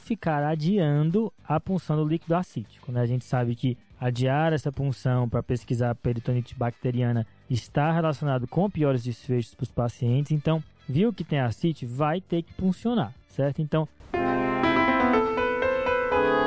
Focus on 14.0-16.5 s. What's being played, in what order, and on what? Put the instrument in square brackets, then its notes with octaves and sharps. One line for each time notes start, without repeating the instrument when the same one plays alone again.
[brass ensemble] C3 G#3 C4 [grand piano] F4
[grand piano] E4
E4
C4
B3
A4
B4
C5
B4
[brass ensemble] D3 A3 C4 G#4 [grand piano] B4